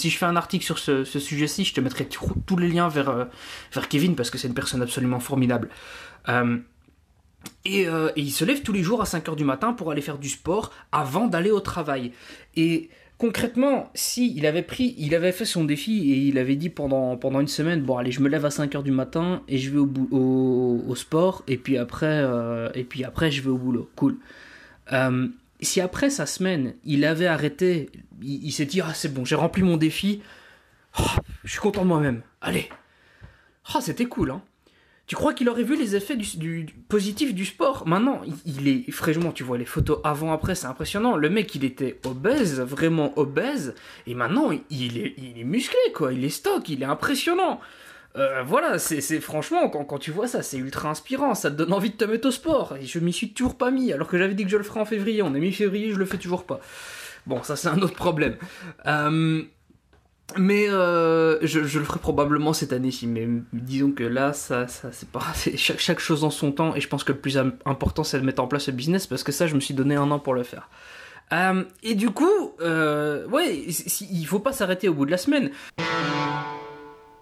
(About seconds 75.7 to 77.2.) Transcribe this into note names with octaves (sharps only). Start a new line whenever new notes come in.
A2 E3
D3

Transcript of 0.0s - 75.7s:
Si je fais un article sur ce, sujet-ci, je te mettrai tous les liens vers, vers Kevin parce que c'est une personne absolument formidable. Et, et, il se lève tous les jours à 5h du matin pour aller faire du sport avant d'aller au travail. Et concrètement, si il avait pris, il avait fait son défi et il avait dit pendant, pendant une semaine, bon allez, je me lève à 5 heures du matin et je vais au, au, sport et puis après, euh, et puis après je vais au boulot. Cool. Euh, si après sa semaine, il avait arrêté, il, s'est dit ah c'est bon, j'ai rempli mon défi, oh, je suis content de moi-même. Allez. Ah c'était cool hein. Tu crois qu'il aurait vu les effets du, positif du sport? Maintenant, il, est fraîchement, tu vois les photos avant-après, c'est impressionnant. Le mec, il était obèse, vraiment obèse, et maintenant, il est, il est musclé, quoi. Il est stock, il est impressionnant. Euh, voilà, c'est franchement, quand, quand, tu vois ça, c'est ultra inspirant, ça te donne envie de te mettre au sport. Et je m'y suis toujours pas mis, alors que j'avais dit que je le ferais en février. On est mi-février, je le fais toujours pas. Bon, ça c'est un autre problème. Euh, mais euh, je, je, le ferai probablement cette année-ci. Mais disons que là, ça, ça c'est pas chaque, chaque, chose en son temps. Et je pense que le plus important, c'est de mettre en place ce business parce que ça, je me suis donné un an pour le faire. Euh, et du coup, euh, ouais, il faut pas s'arrêter au bout de la semaine.